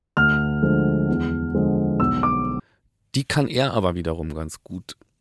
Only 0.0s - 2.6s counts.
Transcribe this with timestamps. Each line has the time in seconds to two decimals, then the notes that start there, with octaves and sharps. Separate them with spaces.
0.17 D2 F6
0.62 D3 F3 G#3
1.08 E2
1.55 D3 F3 G#3
2.00 B1 E6
2.23 D6